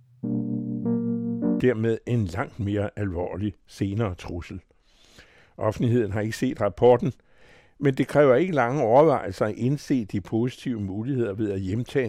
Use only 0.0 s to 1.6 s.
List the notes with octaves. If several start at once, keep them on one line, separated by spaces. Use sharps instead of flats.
B2 G3 A#3 D4
A#2 F#3 A#3
F#3 A#3 D4